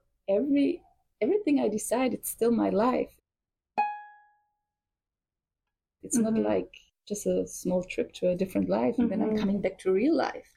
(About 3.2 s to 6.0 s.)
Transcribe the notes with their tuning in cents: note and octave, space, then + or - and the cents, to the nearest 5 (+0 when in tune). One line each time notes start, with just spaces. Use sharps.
G#5 +5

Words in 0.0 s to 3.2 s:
every everything I decide, it's still my life.